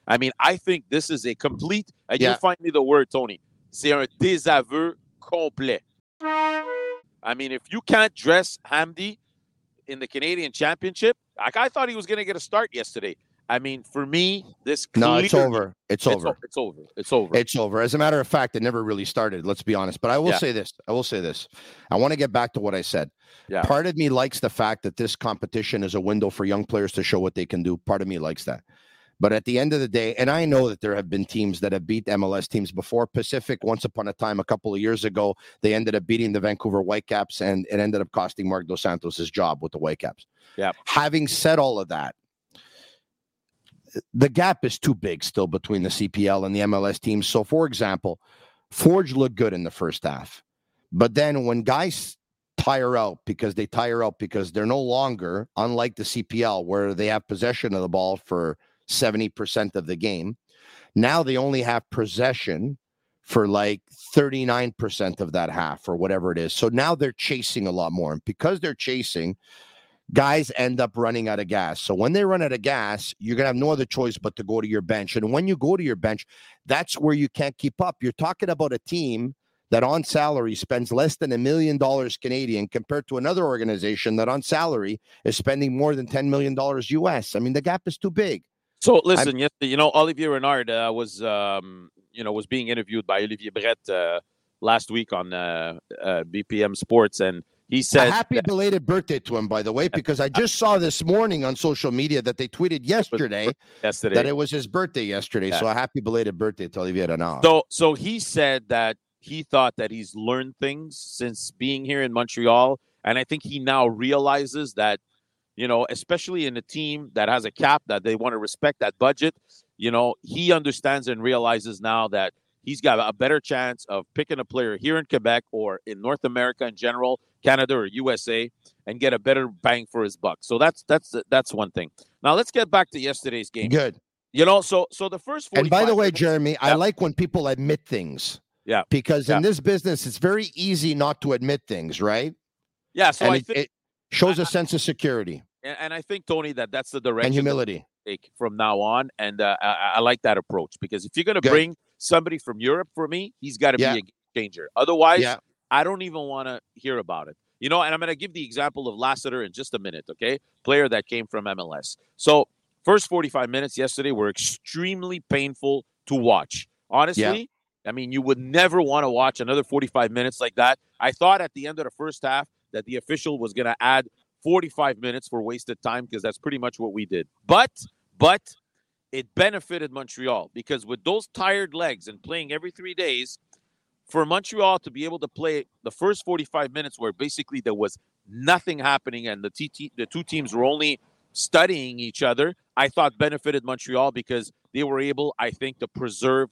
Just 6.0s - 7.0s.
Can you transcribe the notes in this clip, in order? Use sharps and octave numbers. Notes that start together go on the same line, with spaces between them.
D#4
B4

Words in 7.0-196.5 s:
I mean, if you can't dress Hamdi in the Canadian Championship, like I thought he was going to get a start yesterday. I mean, for me, this No, it's over. It's It's, over. o- it's over. It's over. It's over. As a matter of fact, it never really started. Let's be honest. But I will Yeah. say this. I will say this. I want to get back to what I said. Yeah. Part of me likes the fact that this competition is a window for young players to show what they can do. Part of me likes that. But at the end of the day, and I know that there have been teams that have beat MLS teams before. Pacific, once upon a time, a couple of years ago, they ended up beating the Vancouver Whitecaps, and it ended up costing Marc Dos Santos his job with the Whitecaps. Yeah. Having said all of that, the gap is too big still between the CPL and the MLS teams. So, for example, Forge looked good in the first half, but then when guys tire out because they tire out because they're no longer, unlike the CPL, where they have possession of the ball for 70% of the game, now they only have possession for like 39% of that half or whatever it is. So now they're chasing a lot more. And because they're chasing, guys end up running out of gas. So when they run out of gas, you're going to have no other choice but to go to your bench. And when you go to your bench, that's where you can't keep up. You're talking about a team that on salary spends less than a million dollars Canadian compared to another organization that on salary is spending more than 10 million dollars US. I mean, the gap is too big. So listen, yes, you know, Olivier Renard uh, was, um, you know, was being interviewed by Olivier Brett uh, last week on uh, uh, BPM Sports, and he A said, happy that- belated birthday to him, by the way, because I just saw this morning on social media that they tweeted yesterday yesterday. that it was his birthday yesterday. Yeah. So a happy belated birthday to Olivier Renard. So so he said that he thought that he's learned things since being here in Montreal, and I think he now realizes that, you know, especially in a team that has a cap that they want to respect that budget, you know, he understands and realizes now that he's got a better chance of picking a player here in Quebec or in North America in general, Canada or USA, and get a better bang for his buck. So that's that's that's one thing. Now let's get back to yesterday's game. Good. You know, so so the first And by the way, minutes- Jeremy, I like when people admit things. Yeah. Because Yeah. in this business, it's very easy not to admit things, right? yeah, so and I it, think it shows a sense of security and, and I think Tony that that's the direction and humility. take from now on, and uh, I, I like that approach because if you're going to bring somebody from Europe for me, he's got to Yeah. be a changer. Otherwise, Yeah. I don't even want to hear about it. You know, and I'm going to give the example of Lassiter in just a minute. Okay, player that came from MLS. So first 45 minutes yesterday were extremely painful to watch. Honestly, I mean, you would never want to watch another 45 minutes like that. I thought at the end of the first half that the official was going to add 45 minutes for wasted time because that's pretty much what we did. But, but it benefited Montreal because with those tired legs and playing every three days, for Montreal to be able to play the first 45 minutes where basically there was nothing happening and the, the two teams were only studying each other, I thought benefited Montreal because they were able, I think, to preserve